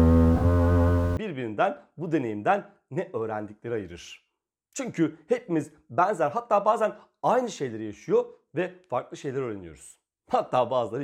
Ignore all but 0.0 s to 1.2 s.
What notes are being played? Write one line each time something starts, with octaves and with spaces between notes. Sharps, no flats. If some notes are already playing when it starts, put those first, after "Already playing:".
Already playing: E2
F2